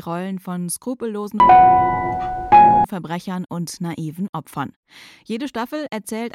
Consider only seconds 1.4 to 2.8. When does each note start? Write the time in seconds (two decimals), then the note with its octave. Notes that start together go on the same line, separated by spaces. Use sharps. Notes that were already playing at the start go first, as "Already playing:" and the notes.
Already playing: B5
1.49 F#5
2.52 G#5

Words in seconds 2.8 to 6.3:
Verbrechern und naiven Opfern. Jede Staffel erzählt